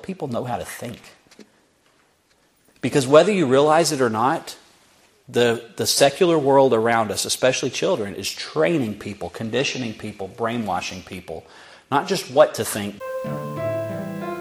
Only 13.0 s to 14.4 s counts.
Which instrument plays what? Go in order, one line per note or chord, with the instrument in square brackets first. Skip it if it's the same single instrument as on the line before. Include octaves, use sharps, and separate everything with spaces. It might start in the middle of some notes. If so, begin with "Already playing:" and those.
Already playing: [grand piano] C5
[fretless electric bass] D3 A3
[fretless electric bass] A2 [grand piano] E4
[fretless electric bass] E3 G3
[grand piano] F4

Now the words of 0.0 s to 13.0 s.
people know how to think. Because whether you realize it or not, the, the secular world around us, especially children, is training people, conditioning people, brainwashing people not just what to think,